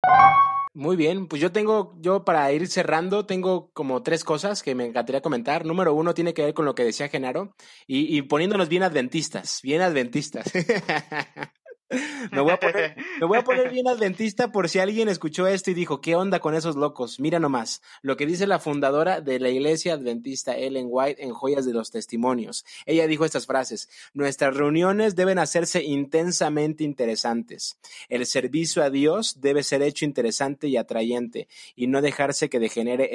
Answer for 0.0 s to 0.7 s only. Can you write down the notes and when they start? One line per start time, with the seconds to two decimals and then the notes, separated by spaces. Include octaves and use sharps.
0.04 F#5
0.09 C6
0.14 G5
0.19 C#6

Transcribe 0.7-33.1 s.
Muy bien, pues yo tengo, yo para ir cerrando, tengo como tres cosas que me encantaría comentar. Número uno tiene que ver con lo que decía Genaro y, y poniéndonos bien adventistas, bien adventistas. me, voy a poner, bien adventista por si alguien escuchó esto y dijo, ¿qué onda con esos locos? Mira nomás, lo que dice la fundadora de la iglesia adventista, Ellen White, en Joyas de los Testimonios. Ella dijo estas frases, nuestras reuniones deben hacerse intensamente interesantes. El servicio a Dios debe ser hecho interesante y atrayente y no dejarse que degenere